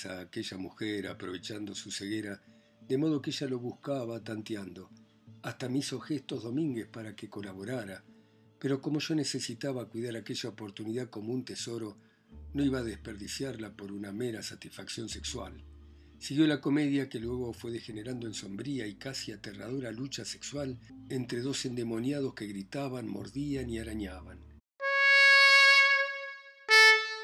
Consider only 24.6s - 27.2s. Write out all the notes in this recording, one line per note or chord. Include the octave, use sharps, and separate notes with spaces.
C#5
A4